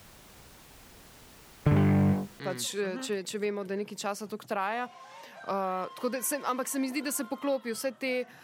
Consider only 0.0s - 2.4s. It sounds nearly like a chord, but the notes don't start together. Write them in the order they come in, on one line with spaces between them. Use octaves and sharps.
D3 G2 G3